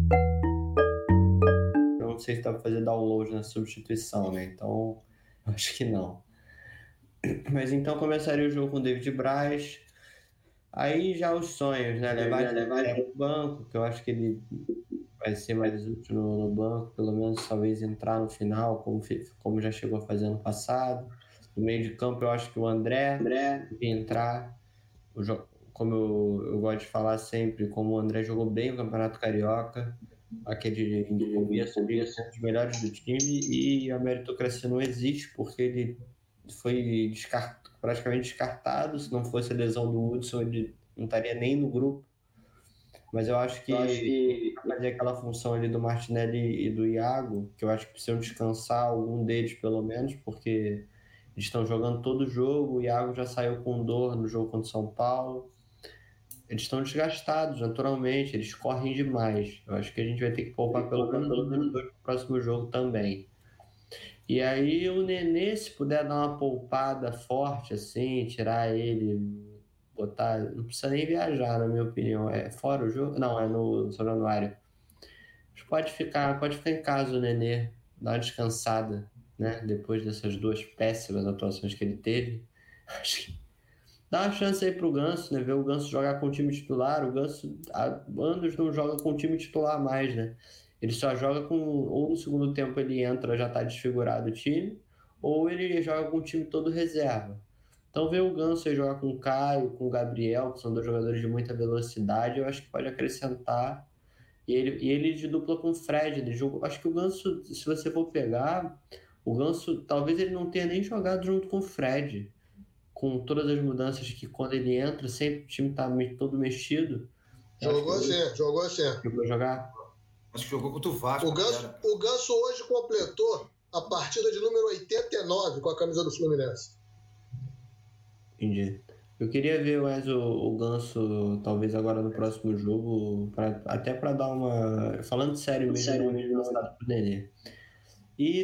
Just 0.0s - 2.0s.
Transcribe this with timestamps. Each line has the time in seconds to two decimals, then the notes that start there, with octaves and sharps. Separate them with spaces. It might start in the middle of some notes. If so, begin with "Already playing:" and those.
Already playing: E2
0.11 B4 F#5
0.43 E4
0.77 A4 D5
1.09 F#2 E4
1.42 A4 D5
1.75 D4